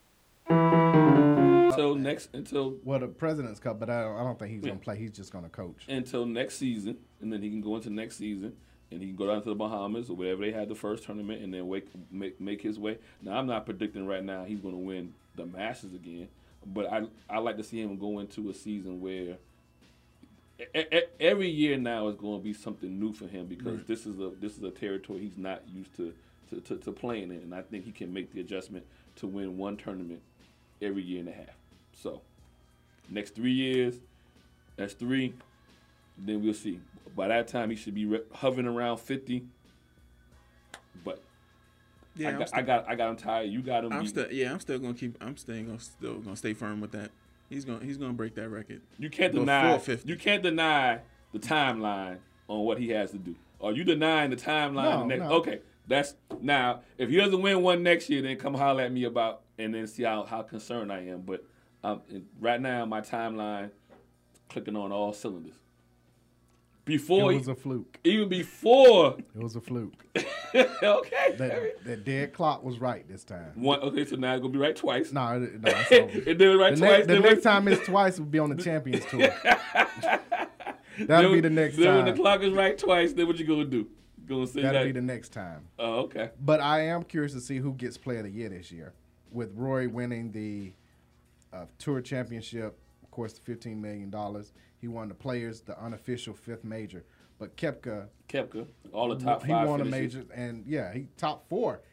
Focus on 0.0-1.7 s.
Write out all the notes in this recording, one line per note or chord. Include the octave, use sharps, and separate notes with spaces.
E3 E4
E3
D#3
C#3
D3
C#3 F4